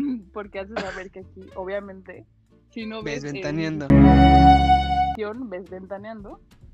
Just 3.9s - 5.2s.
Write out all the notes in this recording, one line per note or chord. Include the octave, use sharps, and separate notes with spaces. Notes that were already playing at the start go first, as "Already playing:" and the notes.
Already playing: C#2 C#3 E3
F#5